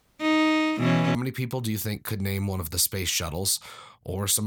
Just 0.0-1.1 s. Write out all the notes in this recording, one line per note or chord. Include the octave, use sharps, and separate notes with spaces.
D#4
B2 E3 C#4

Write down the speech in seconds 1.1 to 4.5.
many people do you think could name one of the space shuttles or some